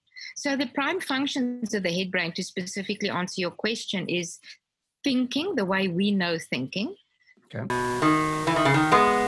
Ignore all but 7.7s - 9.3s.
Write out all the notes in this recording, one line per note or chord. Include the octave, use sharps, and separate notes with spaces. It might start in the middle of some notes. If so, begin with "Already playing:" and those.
Already playing: B2
D#3
E3
D#3
C#3
D#3
G#3 B3